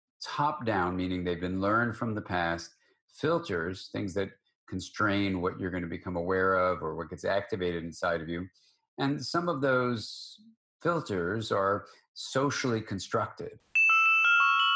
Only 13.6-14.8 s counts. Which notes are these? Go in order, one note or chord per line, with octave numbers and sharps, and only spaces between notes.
E7
E6
E7
F6
C#6
F#7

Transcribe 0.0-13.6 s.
top down, meaning they've been learned from the past, filters, things that constrain what you're going to become aware of or what gets activated inside of you. And some of those filters are socially constructed.